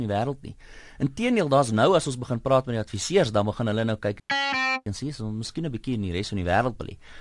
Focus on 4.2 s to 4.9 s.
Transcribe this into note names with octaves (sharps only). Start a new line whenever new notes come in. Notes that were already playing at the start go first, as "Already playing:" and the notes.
C#4
C4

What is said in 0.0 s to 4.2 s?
van die wêreld nie. Inteendeel, daar's nou as ons begin praat met die adviseurs, dan begin hulle nou kyk